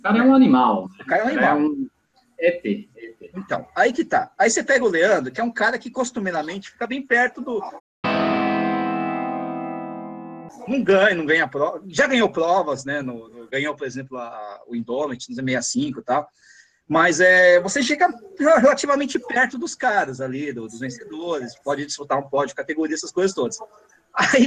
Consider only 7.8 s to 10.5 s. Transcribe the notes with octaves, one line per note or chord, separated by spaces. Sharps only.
E3 G#3 B3 C4 E4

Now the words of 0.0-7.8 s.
cara é um animal. O cara é um animal. É ET. Então, aí que tá. Aí você pega o Leandro, que é um cara que costumeiramente fica bem perto do.